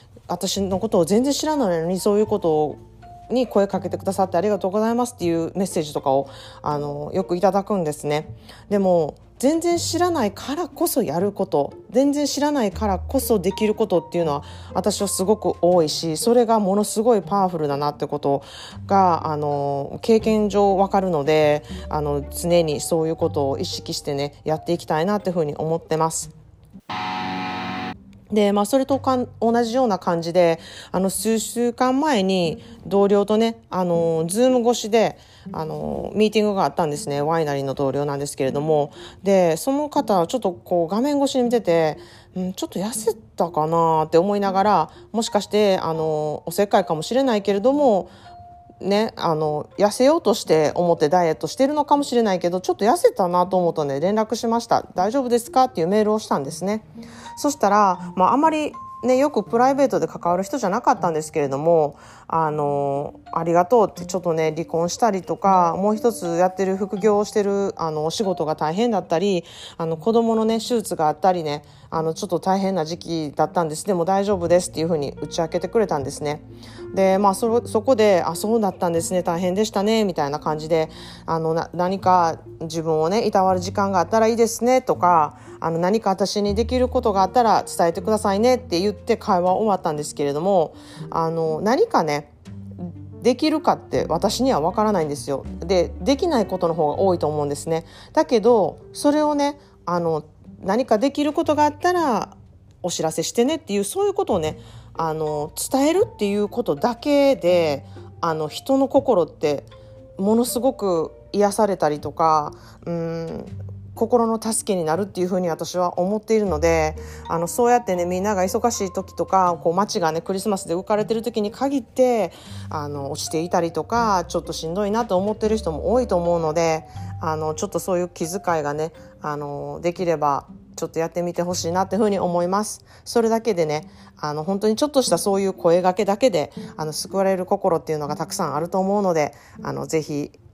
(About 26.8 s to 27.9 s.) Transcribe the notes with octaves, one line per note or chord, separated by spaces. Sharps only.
F#2 A#2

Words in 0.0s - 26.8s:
私のことを全然知らないのにそういうことをに声かけてくださってありがとうございますっていうメッセージとかをあのよくいただくんですね。でも全然知らないからこそやること全然知らないからこそできることっていうのは私はすごく多いしそれがものすごいパワフルだなってことがあの経験上わかるのであの常にそういうことを意識してねやっていきたいなっていうふうに思ってます。